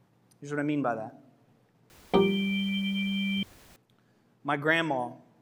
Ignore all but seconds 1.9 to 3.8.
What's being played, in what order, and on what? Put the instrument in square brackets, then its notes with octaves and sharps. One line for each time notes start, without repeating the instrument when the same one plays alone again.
[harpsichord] A#1 D#4 G4 [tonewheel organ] G3